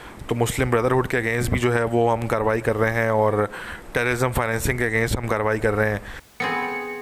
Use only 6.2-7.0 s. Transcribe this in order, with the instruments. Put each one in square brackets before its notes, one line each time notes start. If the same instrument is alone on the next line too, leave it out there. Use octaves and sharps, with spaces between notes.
[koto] B3 C4 G#4 [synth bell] C#7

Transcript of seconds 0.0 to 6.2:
तो मुस्लिम ब्रदरहुड के अगेंस्ट भी जो है वो हम कार्रवाई कर रहे हैं और टेररिज्म फाइनेंसिंग के अगेंस्ट हम कार्रवाई कर रहे हैं।